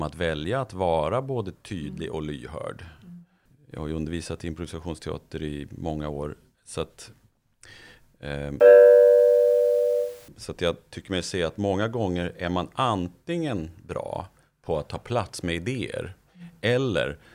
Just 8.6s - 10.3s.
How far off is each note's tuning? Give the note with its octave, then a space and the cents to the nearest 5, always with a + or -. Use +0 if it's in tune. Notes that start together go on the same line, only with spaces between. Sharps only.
B4 -20 D5 +0